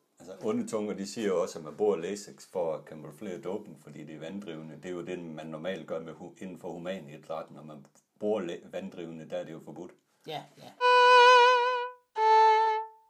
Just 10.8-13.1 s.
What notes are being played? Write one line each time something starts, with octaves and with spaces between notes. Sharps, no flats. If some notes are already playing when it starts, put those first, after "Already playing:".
Already playing: B4
A4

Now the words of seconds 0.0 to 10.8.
Altså onde tunger, de siger jo også, at man bruger Lasix for at kamuflere doping, fordi det er vanddrivende. Det er jo det, man normalt gør med, inden for humanidrætten. Når man bruger vanddrivende, der er det jo forbudt. Ja, ja.